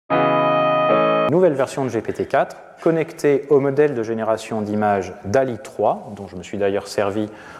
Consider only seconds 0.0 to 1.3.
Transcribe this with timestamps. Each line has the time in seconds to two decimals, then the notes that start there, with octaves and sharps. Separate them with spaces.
0.10 C#3 E3 B3 F#4 D#5
0.89 E3 A3 C#4